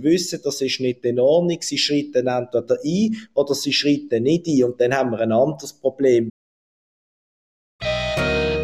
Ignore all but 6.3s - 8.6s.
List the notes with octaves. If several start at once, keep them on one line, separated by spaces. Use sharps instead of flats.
B1 D#5 E5 G5
D2 E3 F#3 B3 D#4 A#4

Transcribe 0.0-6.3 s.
wissen, das ist nicht in Ordnung, sie schritten entweder ein oder sie schritten nicht ein. Und dann haben wir ein anderes Problem,